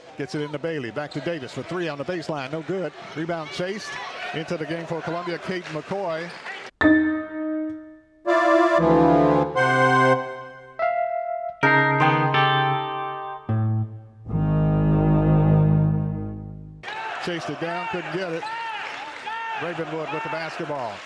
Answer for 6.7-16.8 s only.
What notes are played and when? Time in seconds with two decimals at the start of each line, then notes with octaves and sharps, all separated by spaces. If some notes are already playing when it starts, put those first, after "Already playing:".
6.81 D#4 A6
8.27 E4 F4 D5
8.78 D2 E3 F3
9.56 C3 C5 F#5 C6
10.79 E5 F5
11.63 C#3 D#4 A#4 A5 C7
12.00 D#3 B3 G5 C6
12.34 G4 A4
13.49 A2
14.28 G#1 D#3